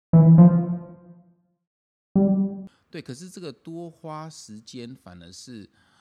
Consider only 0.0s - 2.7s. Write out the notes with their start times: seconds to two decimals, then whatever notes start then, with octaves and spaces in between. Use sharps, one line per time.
0.13 E3
0.38 F3
2.15 G3